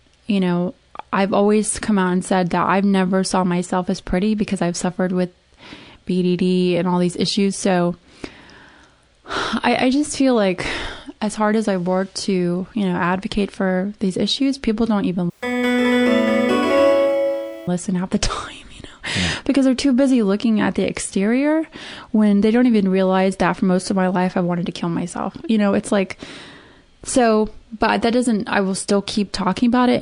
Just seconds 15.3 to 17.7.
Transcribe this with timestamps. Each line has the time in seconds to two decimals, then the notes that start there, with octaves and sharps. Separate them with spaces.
15.43 B3
15.63 B3 B4
15.79 A4
15.85 B3
15.92 B4
16.06 A2 A4
16.27 B3
16.49 D3 F#4
16.63 E4
16.70 C#4
16.77 E4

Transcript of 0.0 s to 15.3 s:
you know, I've always come out and said that I've never saw myself as pretty because I've suffered with BDD and all these issues. So I, I just feel like as hard as I work to, you know, advocate for these issues, people don't even